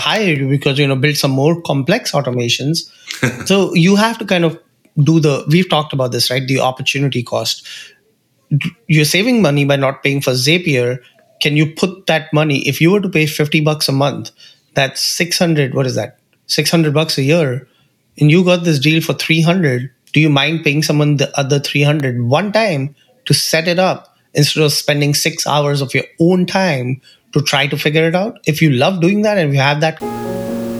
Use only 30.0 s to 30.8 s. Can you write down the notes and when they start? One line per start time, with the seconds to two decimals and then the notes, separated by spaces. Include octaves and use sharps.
30.01 A#2 G#4
30.24 F#3
30.48 A#2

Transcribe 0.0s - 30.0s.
hire you because you know build some more complex automations. so you have to kind of do the we've talked about this, right? The opportunity cost. You're saving money by not paying for Zapier. Can you put that money if you were to pay 50 bucks a month, that's 600, what is that? 600 bucks a year. and you got this deal for 300 do you mind paying someone the other 300 one time to set it up instead of spending six hours of your own time to try to figure it out if you love doing that and you have that